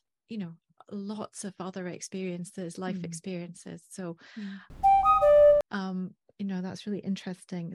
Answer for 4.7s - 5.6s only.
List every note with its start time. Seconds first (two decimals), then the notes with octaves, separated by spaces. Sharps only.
4.83 G5
5.04 D#6
5.22 D5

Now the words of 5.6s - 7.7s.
um you know that's really interesting.